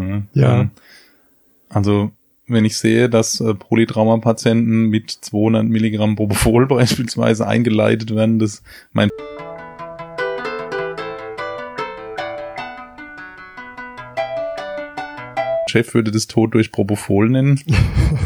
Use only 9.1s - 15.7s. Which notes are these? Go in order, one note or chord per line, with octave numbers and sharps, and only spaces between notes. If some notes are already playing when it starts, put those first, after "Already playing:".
Already playing: A4
D4
E3
B3
E3
E3
E3 G4 B4
B3
A4 C5
E3
G4 B4
E3
A2 A4 C5
A2
A2 B4 D5
B3
F#3 A4 C5
A2
A2 D5 F#5
A2
B3 F#5 A5
B3
D4
F#3
F#3
B3
B3
B2
B2 E5 G5
D4
G3 D5 F#5
D4
D4 F#5 A5
B2
B2 E5 G5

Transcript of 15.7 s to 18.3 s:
Chef würde das Tod durch Propofol nennen.